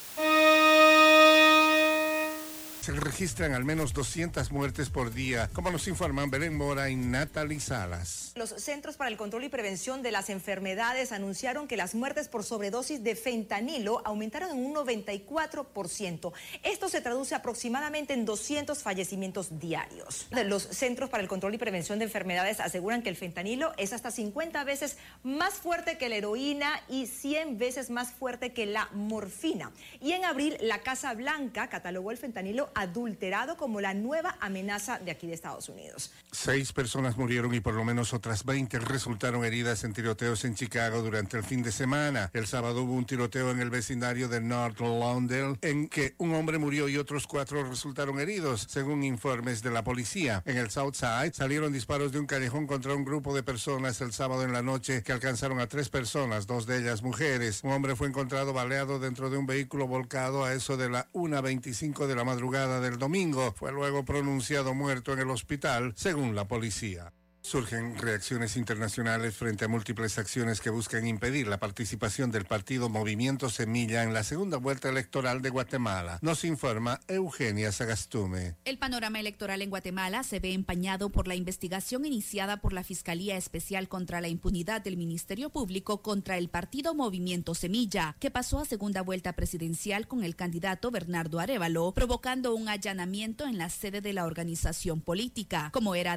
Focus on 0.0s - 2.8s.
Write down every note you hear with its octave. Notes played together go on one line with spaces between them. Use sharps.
D#4 D#5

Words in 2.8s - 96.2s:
se registran al menos 200 muertes por día, como nos informan Belén Mora y Natalie Salas. Los Centros para el Control y Prevención de las Enfermedades anunciaron que las muertes por sobredosis de fentanilo aumentaron en un 94%. Esto se traduce aproximadamente en 200 fallecimientos diarios. Los Centros para el Control y Prevención de Enfermedades aseguran que el fentanilo es hasta 50 veces más fuerte que la heroína y 100 veces más fuerte que la morfina. Y en abril, la Casa Blanca catalogó el fentanilo adulterado como la nueva amenaza de aquí de Estados Unidos. Seis personas murieron y por lo menos otras 20 resultaron heridas en tiroteos en Chicago durante el fin de semana. El sábado hubo un tiroteo en el vecindario de North Lawndale en que un hombre murió y otros cuatro resultaron heridos, según informes de la policía. En el South Side salieron disparos de un callejón contra un grupo de personas el sábado en la noche que alcanzaron a tres personas, dos de ellas mujeres. Un hombre fue encontrado baleado dentro de un vehículo volcado a eso de la 1.25 de la madrugada del domingo. Fue luego pronunciado muerto en el hospital, según la policía. Surgen reacciones internacionales frente a múltiples acciones que buscan impedir la participación del partido Movimiento Semilla en la segunda vuelta electoral de Guatemala. Nos informa Eugenia Sagastume. El panorama electoral en Guatemala se ve empañado por la investigación iniciada por la Fiscalía Especial contra la Impunidad del Ministerio Público contra el partido Movimiento Semilla, que pasó a segunda vuelta presidencial con el candidato Bernardo Arevalo, provocando un allanamiento en la sede de la organización política. Como era